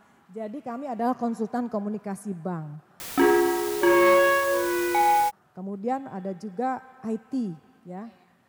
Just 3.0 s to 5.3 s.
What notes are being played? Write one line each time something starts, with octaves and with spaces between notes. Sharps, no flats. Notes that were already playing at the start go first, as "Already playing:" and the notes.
C#4 F4 G#4
F4 C#5
B4
G#5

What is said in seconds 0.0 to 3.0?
Jadi kami adalah konsultan komunikasi bank.